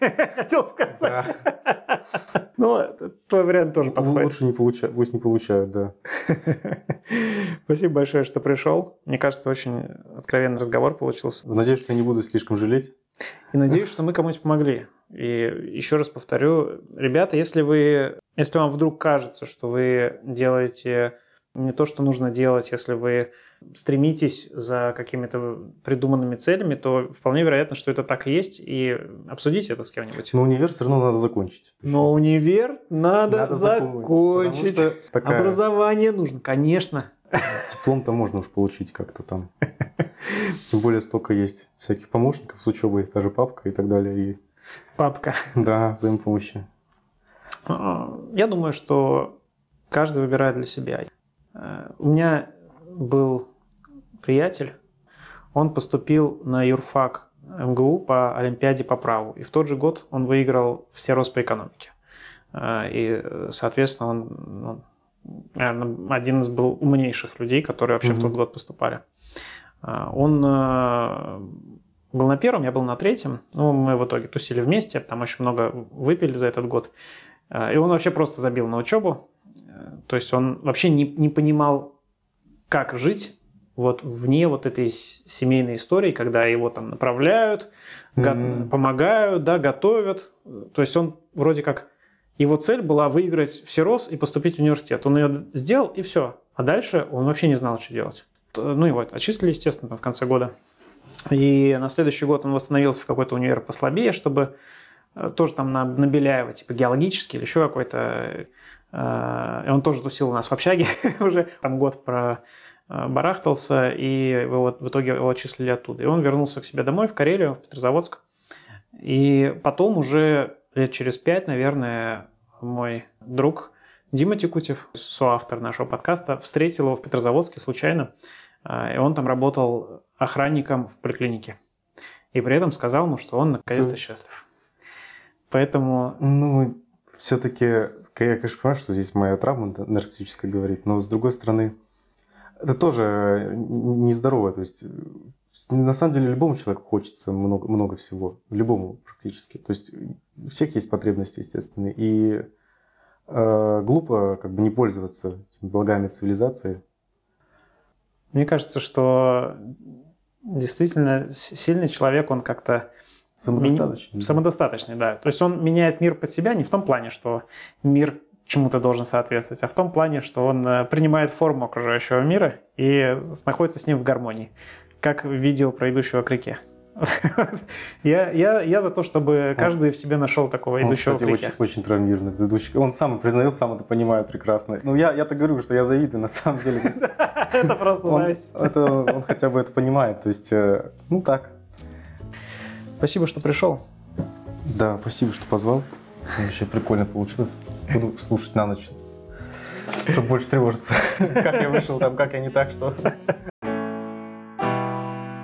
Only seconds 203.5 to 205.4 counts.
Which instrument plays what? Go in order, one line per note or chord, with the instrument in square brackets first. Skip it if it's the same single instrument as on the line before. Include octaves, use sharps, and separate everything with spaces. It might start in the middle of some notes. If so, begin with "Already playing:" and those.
[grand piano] A2 E3 A3 C#4
B2 G3 B3 E4 G4